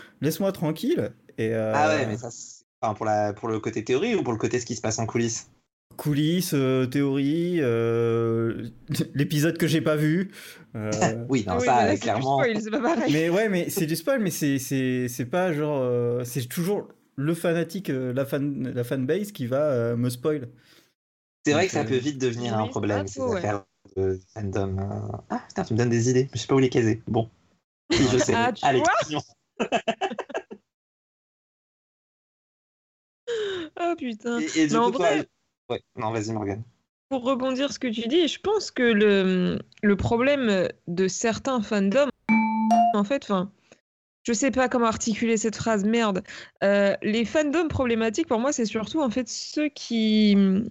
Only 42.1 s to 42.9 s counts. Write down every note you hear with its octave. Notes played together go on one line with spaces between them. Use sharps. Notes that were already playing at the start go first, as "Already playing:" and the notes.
A3
F5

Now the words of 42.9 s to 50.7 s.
en fait, enfin, je sais pas comment articuler cette phrase, merde. Euh, les fandoms problématiques, pour moi, c'est surtout en fait ceux qui,